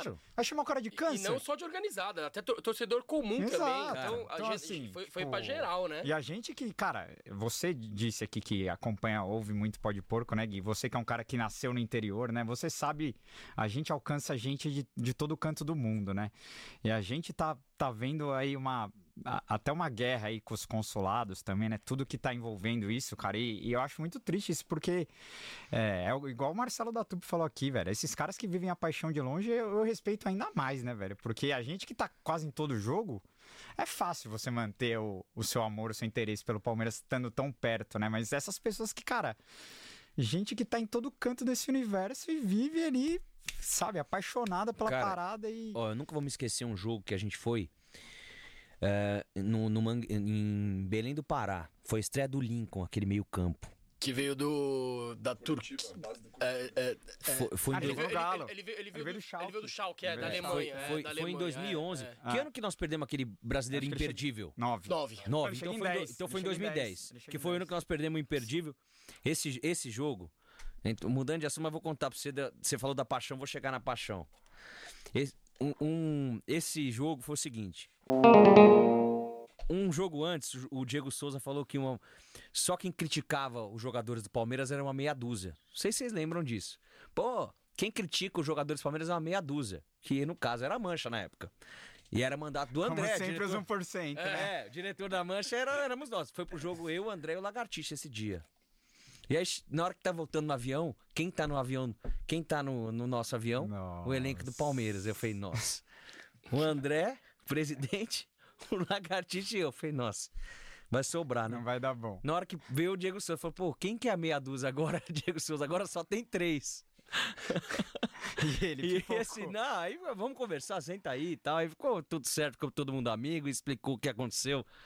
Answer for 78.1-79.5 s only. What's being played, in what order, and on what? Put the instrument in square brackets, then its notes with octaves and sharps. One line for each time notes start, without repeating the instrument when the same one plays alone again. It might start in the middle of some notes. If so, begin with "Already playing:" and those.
Already playing: [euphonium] C3
[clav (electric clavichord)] A#3
[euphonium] A#2 [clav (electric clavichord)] G#3
[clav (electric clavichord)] G3
G#3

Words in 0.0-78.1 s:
Poxa, vai chamar o cara de câncer. E não só de organizada, até torcedor comum Exato, também. Então, então a gente assim, foi, foi pra geral, né? E a gente que, cara, você disse aqui que acompanha, ouve muito pó de porco, né, Gui? Você que é um cara que nasceu no interior, né? Você sabe, a gente alcança gente de, de todo canto do mundo, né? E a gente tá, tá vendo aí uma até uma guerra aí com os consulados também, né? Tudo que tá envolvendo isso, cara. E, e eu acho muito triste isso, porque é, é, igual o Marcelo da Tupi falou aqui, velho. Esses caras que vivem a paixão de longe, eu, eu, respeito ainda mais, né, velho? Porque a gente que tá quase em todo jogo, é fácil você manter o, o seu amor, o seu interesse pelo Palmeiras estando tão perto, né? Mas essas pessoas que, cara, gente que tá em todo canto desse universo e vive ali, sabe, apaixonada pela cara, parada e. Ó, eu nunca vou me esquecer um jogo que a gente foi é, no, no, em Belém do Pará. Foi a estreia do Lincoln, aquele meio-campo. Que veio do. da Turquia. É, é, é, foi, foi ah, ele, veio, ele, ele, veio, ele, veio, do, Schalke. ele veio do Schalke, é, da Alemanha. Foi, é, foi, da foi em 2011. É, que ano que nós perdemos aquele brasileiro imperdível? Nove. Nove. Nove. Então foi, então foi em 2010. Que foi o ano que nós perdemos o imperdível. Esse, esse jogo. Mudando de assunto, mas vou contar pra você. Você falou da paixão, vou chegar na paixão. Esse, um, um, esse jogo foi o seguinte: